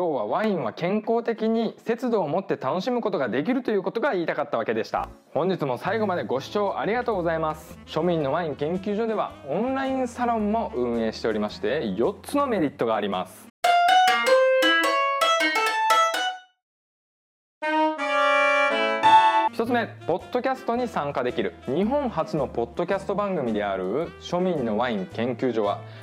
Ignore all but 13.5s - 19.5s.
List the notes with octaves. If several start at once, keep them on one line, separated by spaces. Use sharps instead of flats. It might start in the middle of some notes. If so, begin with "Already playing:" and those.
F5
F#5
A#3
C5
E4
C#5
E5
D#4
A4
A5
E5
F#5
D#4
C#4 D5
A3 C#4 E4
E4 F#4 A5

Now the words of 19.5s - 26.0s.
1つ目ポッドキャストに参加できる。日本初のポッドキャスト番組である庶民のワイン研究所は